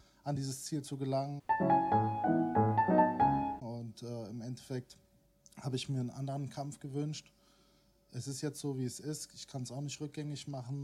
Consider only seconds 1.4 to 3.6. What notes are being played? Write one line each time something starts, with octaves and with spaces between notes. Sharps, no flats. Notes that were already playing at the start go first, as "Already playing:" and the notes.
A5
C#3 F#3 C#4 E4
G#5
A2 G#5
E3 B3 D#4 F#5
A2 G#5
A5
F#3 B3 D#4
A5
C#2 G#5